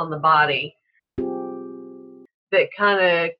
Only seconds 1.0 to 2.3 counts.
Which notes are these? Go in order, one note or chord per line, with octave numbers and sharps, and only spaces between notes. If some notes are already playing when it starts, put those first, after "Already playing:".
C4 F4 G4 G#4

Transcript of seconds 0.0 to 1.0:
on the body